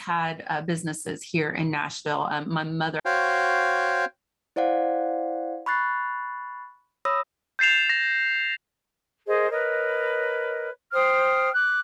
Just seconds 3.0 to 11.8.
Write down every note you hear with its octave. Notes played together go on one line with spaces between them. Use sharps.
F#4 C5 C#5 F5 G5
E4 C5 D5 F5 F#5
B5 C#6 F#6 A6 C7
C#5 B5 D#6 E6 A#6
G6 A6 C7 E7 F7
A#6
G#4 A#4 C5 D#5
A#4 B4 C#5 D#5
C5 G5 D#6 F6
D6 F#6